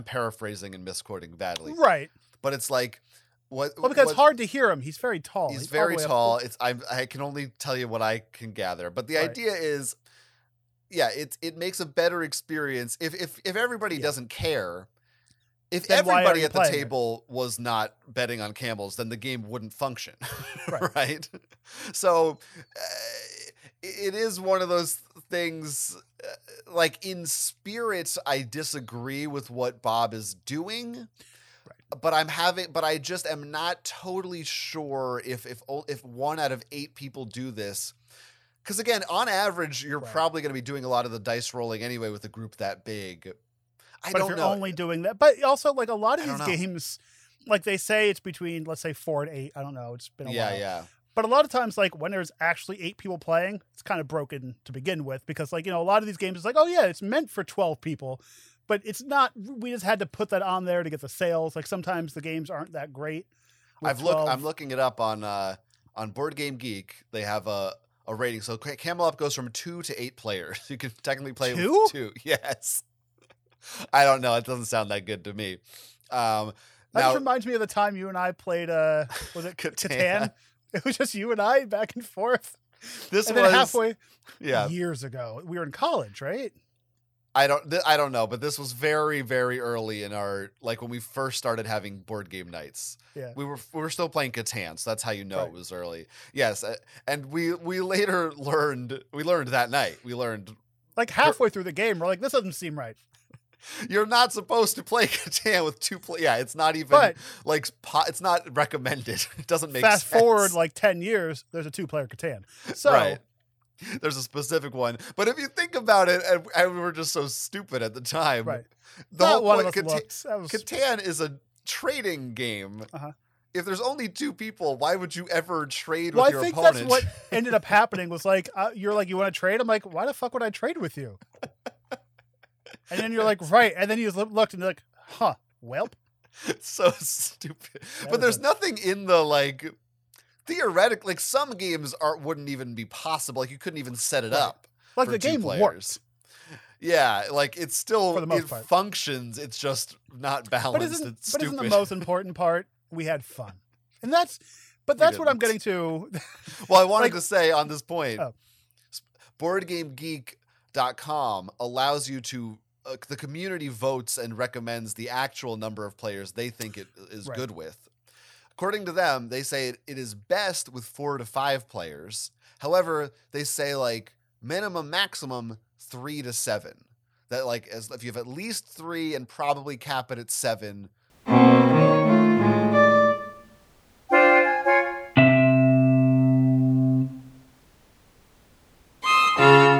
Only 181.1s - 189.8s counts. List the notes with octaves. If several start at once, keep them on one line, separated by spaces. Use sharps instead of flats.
B2 A#3 C4
D#3 C#5
A3 F4
A2 G#3
D5
D4 F4 C5 G5
G#5
F4 C#5 G#5
C3 E5
C6 D#6 E6
C#3 F4 F5 E6